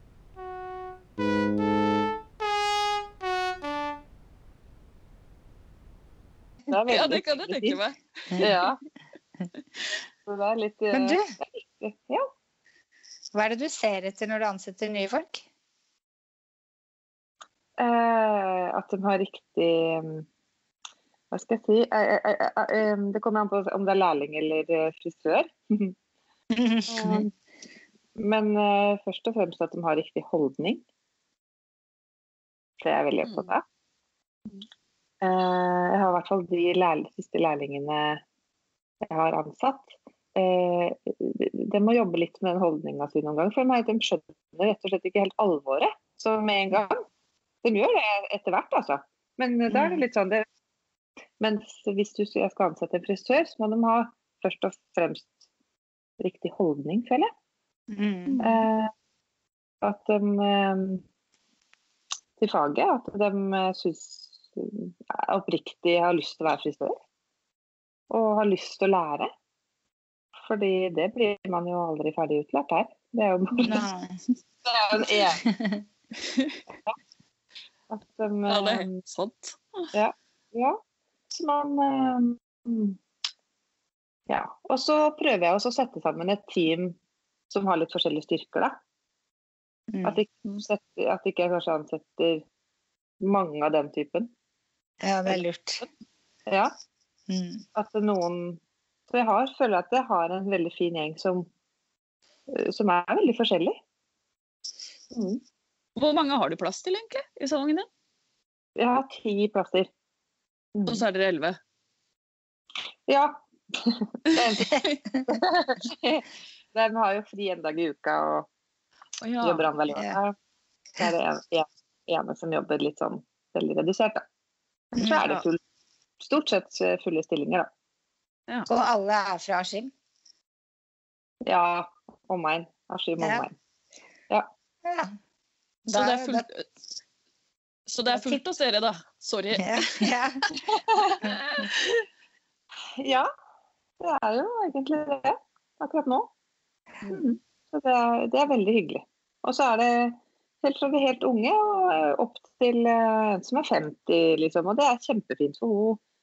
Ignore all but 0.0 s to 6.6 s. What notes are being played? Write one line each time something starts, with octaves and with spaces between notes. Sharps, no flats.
F#4
G#2 B4
A4
G#4
F#4
D4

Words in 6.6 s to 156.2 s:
Ja, det kan jeg tenke meg. Ja. Så det er litt eh, Men du? det er viktig. Ja. Hva er det du ser etter når du ansetter nye folk? Eh, at de har riktig mm, Hva skal jeg si? Eh, eh, eh, eh, det kommer an på om det er lærling eller frisør. Men eh, først og fremst at de har riktig holdning. Det er jeg veldig opptatt av. Eh, jeg har i hvert fall de lærl siste lærlingene jeg har ansatt. Eh, de, må jobbe litt med den holdninga si noen ganger, for de, skjønner rett og slett ikke helt alvoret. Så med en gang. De gjør det etter hvert, altså. Men da er det litt sånn det, Mens hvis du skal ansette en frisør, så må de ha først og fremst riktig holdning, føler jeg. Mm. Eh, at de eh, til faget at de syns oppriktig har lyst til å være frisør. Og har lyst til å lære. Fordi det blir man jo aldri ferdig utlært her. Det er jo bare det er jo en en. At um, Ja, det er sant. ja, så man mm. Ja. Og så prøver jeg også å sette sammen et team som har litt forskjellige styrker, da. Mm. At ikke, at jeg kanskje ansetter mange av den typen. Ja, det er lurt. Ja, Mm. at noen Så jeg har, føler at jeg har en veldig fin gjeng som, eh, som er veldig forskjellig. Mm. Hvor mange har du plass til, egentlig, i salongen din? Jeg har ti plasser. Mm. Og så er dere elleve. Ja. De har jo fri en dag i uka og oh, ja. jobber annenhver lørdag. Så er det en, en, ene som jobber litt sånn veldig redusert, da. Men så er det full, stort sett fulle stillinger, da. Og alle er fra Askim? Ja, omegn. Askim Ja. omegn. Ja. Så det er fullt, så det er fullt hos dere, da. Sorry. Ja, ja. Ja, det er jo egentlig det akkurat nå. Mm. Så det er, det er veldig hyggelig. Og så er det helt fra de helt unge og opp til eh, en som er 50, liksom. Og det er kjempefint, for hun